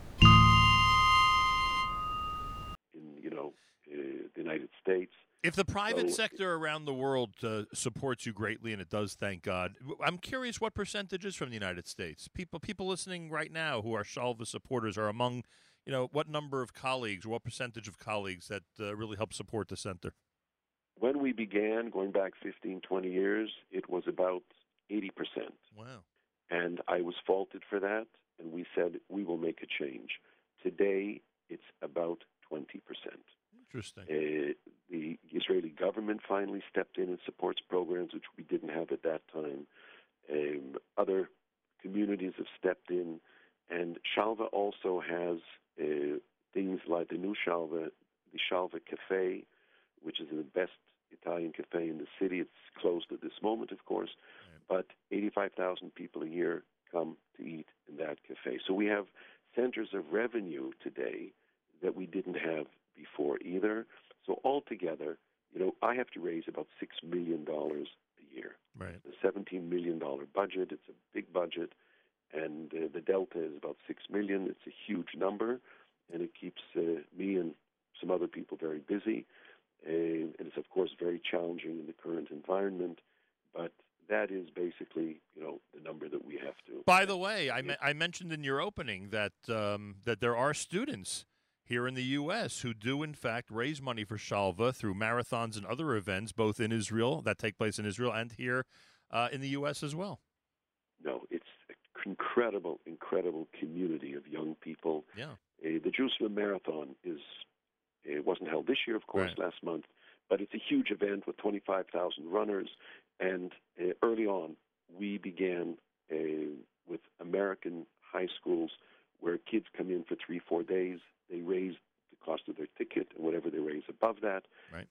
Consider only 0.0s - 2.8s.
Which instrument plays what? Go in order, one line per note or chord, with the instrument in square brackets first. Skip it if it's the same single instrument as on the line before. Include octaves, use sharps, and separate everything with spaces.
[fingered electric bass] D1 A2 E3 [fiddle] C6 [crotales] D#6 F7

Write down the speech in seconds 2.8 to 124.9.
in you know uh, the United States. If the private So- sector around the world uh, supports you greatly, and it does, thank God. I'm curious what percentage is from the United States. People, people listening right now who are Shalva supporters are among, you know, what number of colleagues, what percentage of colleagues that uh, really help support the center? When we began, going back 15, 20 years, it was about 80 percent. Wow. and I was faulted for that, and we said we will make a change. Today, it's about 20%. Interesting. Uh, the Israeli government finally stepped in and supports programs which we didn't have at that time. Um, other communities have stepped in, and Shalva also has uh, things like the new Shalva, the Shalva Cafe, which is the best Italian cafe in the city. It's closed at this moment, of course, but 85,000 people a year come to eat in that cafe. So we have centers of revenue today that we didn't have before either. So altogether, you know, I have to raise about six million dollars a year. Right. The seventeen million dollar budget. It's a big budget, and uh, the delta is about six million. It's a huge number, and it keeps uh, me and some other people very busy. Uh, and it's of course very challenging in the current environment, but that is basically you know the number that we have to. By the way, I, me- I mentioned in your opening that um, that there are students here in the U.S. who do in fact raise money for Shalva through marathons and other events, both in Israel that take place in Israel and here uh, in the U.S. as well. No, it's an incredible, incredible community of young people. Yeah. Uh, the Jerusalem Marathon is it wasn't held this year, of course, Right. last month, but it's a huge event with 25,000 runners. And uh, early on, we began uh, with American high schools where kids come in for three, four days. They raise the cost of their ticket and whatever they raise above that, Right.